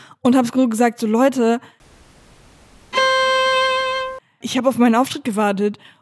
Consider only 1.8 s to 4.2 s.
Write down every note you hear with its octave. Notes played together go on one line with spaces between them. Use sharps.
C5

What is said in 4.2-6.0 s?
ich habe auf meinen Auftritt gewartet